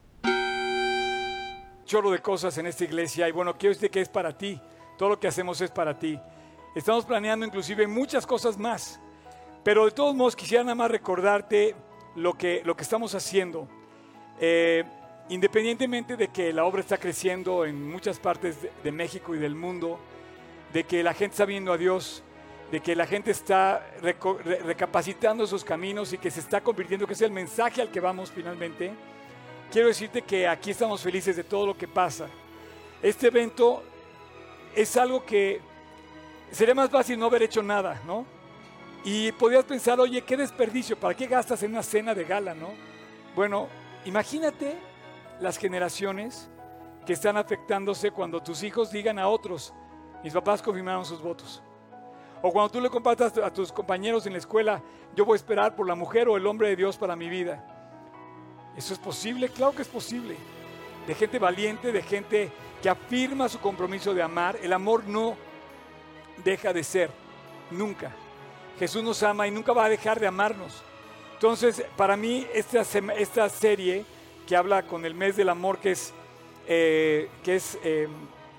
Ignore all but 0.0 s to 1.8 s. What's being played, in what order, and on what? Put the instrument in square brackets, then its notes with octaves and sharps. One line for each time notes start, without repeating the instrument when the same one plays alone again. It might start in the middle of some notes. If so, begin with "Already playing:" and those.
[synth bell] A#3 F#4 [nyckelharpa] G5